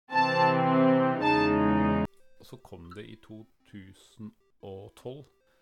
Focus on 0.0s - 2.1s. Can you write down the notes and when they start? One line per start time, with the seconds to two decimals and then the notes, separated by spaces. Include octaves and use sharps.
0.12 C3 E3 C4 A5
1.21 E2 C#3 G#3 D#4 A5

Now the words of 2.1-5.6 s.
Og så kom det i 2012